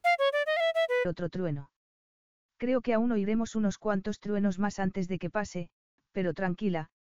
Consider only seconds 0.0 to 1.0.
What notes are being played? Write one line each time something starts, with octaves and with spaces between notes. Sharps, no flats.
F5
C#5
D5
D#5
F5
E5
E5
B4